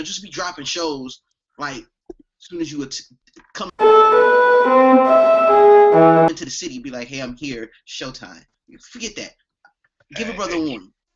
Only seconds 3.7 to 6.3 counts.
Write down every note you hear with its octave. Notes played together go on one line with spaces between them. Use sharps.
A4
B4
C4
E5
G#4
E3